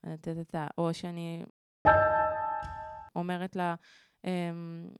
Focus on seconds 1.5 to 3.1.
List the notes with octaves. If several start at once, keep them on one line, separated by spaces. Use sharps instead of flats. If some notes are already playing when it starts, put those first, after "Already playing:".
D#5 G#5 A5 E6 G6